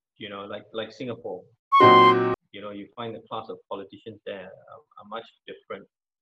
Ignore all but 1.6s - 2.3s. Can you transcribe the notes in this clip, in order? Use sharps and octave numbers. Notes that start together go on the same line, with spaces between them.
C#6
A#2 F#3 C4 D#4 F#4 C6